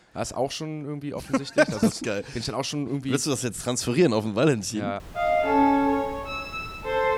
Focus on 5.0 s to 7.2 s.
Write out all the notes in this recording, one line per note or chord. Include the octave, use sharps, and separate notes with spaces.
D#5 F5
C#4 A4
C#5
E6
A4 C5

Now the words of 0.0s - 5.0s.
Das ist auch schon irgendwie offensichtlich. Also das ist geil. Bin ich dann auch schon irgendwie. Willst du das jetzt transferieren auf den Valentin, Ja.